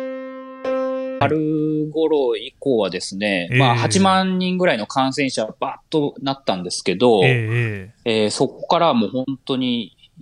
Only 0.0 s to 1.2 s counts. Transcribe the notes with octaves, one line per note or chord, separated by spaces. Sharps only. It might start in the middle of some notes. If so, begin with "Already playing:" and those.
Already playing: C4
C4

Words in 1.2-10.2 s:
春頃以降はですね、ええ。まあ、8万人ぐらいの感染者バッとなったんですけど、えええーそこからはもう本当に